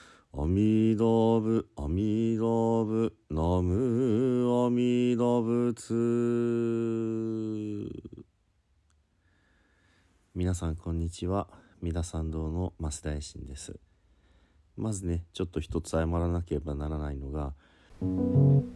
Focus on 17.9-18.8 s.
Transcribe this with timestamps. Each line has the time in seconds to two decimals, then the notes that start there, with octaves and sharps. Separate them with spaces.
18.02 F#2
18.18 B3
18.35 F#2 C#3